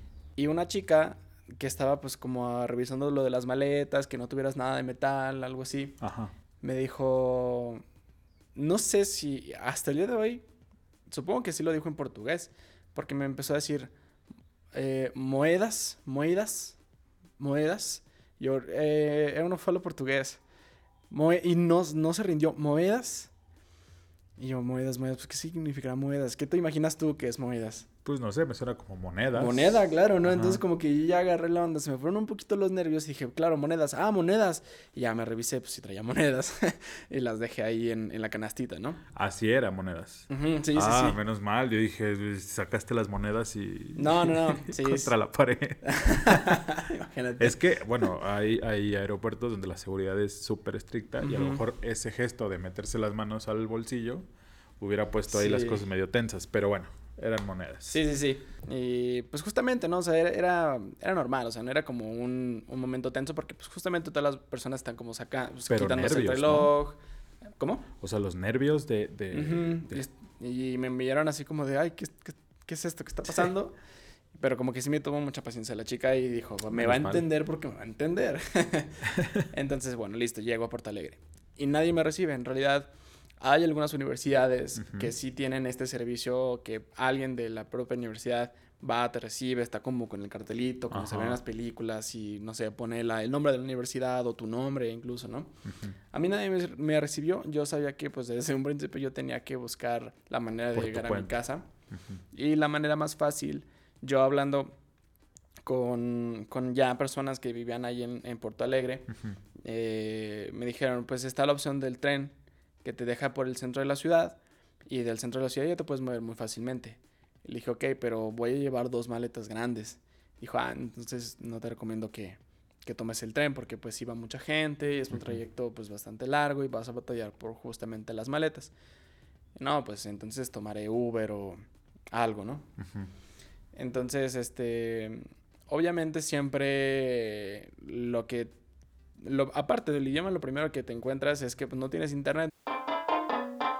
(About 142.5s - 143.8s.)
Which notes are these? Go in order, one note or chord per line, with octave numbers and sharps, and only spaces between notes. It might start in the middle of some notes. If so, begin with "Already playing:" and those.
C4 D4
D4 E4
D#4 F4
B3 C#4
C4 D4